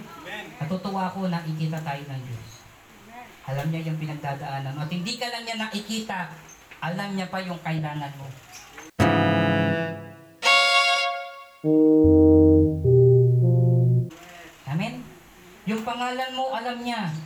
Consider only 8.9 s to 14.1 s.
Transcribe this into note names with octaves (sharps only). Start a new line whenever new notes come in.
G#2 C#3 E3 F3
C#5 F5
D#3
F2
B2 G4
F3